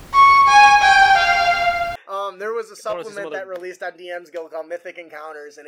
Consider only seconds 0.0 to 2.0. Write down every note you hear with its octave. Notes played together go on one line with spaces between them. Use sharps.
C#6
G#5
G5
F5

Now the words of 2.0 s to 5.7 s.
Um, there was a supplement other- that released on DM's Guild called Mythic Encounters, and